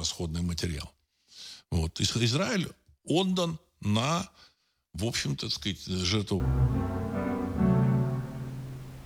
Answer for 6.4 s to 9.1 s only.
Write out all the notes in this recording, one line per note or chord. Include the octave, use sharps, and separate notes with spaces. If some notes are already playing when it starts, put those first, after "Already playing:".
Already playing: C2 B2
F#2 A3 C4
G3 B3
D2 C3 F#3 A3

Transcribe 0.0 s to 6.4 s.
расходный материал. Вот. Израиль отдан на, в общем-то, сказать, жертву,